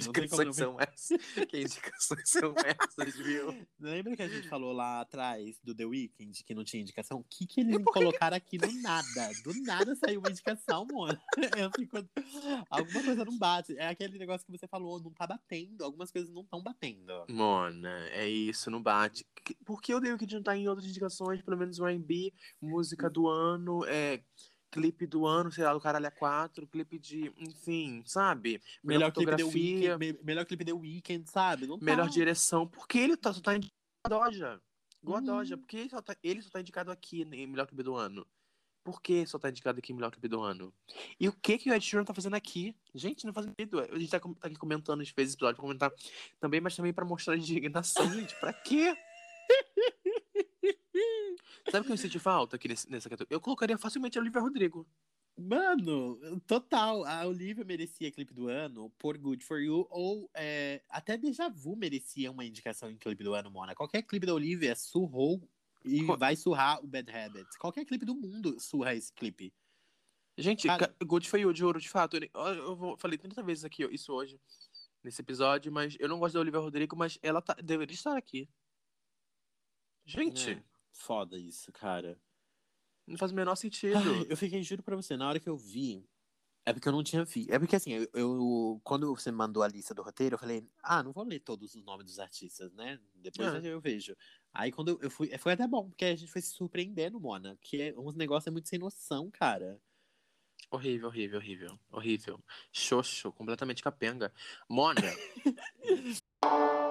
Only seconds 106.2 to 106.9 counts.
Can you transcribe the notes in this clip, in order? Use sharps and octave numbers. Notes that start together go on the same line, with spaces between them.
D3 D4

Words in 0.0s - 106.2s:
não tem como não indicações são essas? Que indicações são essas, viu? Lembra que a gente falou lá atrás do The Weeknd que não tinha indicação? O que, que eles que colocaram aqui do nada? Do nada saiu uma indicação, mano. Eu fico... Alguma coisa não bate. É aquele negócio que você falou, não tá batendo. Algumas coisas não estão batendo. Mona, é isso, não bate. Que- Por que eu devo que não tá em outras indicações, pelo menos o R&B, música do ano, é, clipe do ano, sei lá, do Caralho a 4, clipe de, enfim, sabe? Melhor clipe, The fotografia, Weeknd, me- melhor clipe The Weeknd, sabe? Não tá. melhor direção. Por que ele tá, só tá indicado a Doja? Igual a. Doja. Por que ele só, tá, ele só tá indicado aqui em melhor clipe do ano? Por que só tá indicado aqui em melhor clipe do ano? E o que que o Ed Sheeran tá fazendo aqui? Gente, não faz sentido. A gente tá, tá aqui comentando, a gente fez esse episódio pra comentar também, mas também pra mostrar indignação, gente. Pra quê? Sabe o que eu senti falta aqui nesse, nessa categoria? Eu colocaria facilmente a Olivia Rodrigo. Mano, total. A Olivia merecia clipe do ano por Good For You, ou é, até Deja Vu merecia uma indicação em clipe do ano, Mona. Qualquer clipe da Olivia surrou e Co- vai surrar o Bad Habits. Qualquer clipe do mundo surra esse clipe. Gente, Cara- ca- Good foi o de ouro, de fato. Eu, falei 30 vezes aqui isso hoje, nesse episódio, mas eu não gosto da Olivia Rodrigo, mas ela tá- deveria estar aqui. Gente, É, foda isso, cara. não faz o menor sentido. Ai, eu fiquei, juro pra você, na hora que eu vi. É porque eu não tinha vi. É porque assim, eu, eu- quando você me mandou a lista do roteiro, eu falei, ah, não vou ler todos os nomes dos artistas, né? Depois É. eu vejo. Aí quando eu- eu fui, foi até bom, porque a gente foi se surpreendendo, Mona. Que é, uns negócios é muito sem noção, cara. Horrível, horrível, horrível. Horrível. Xoxo, completamente capenga. Mona.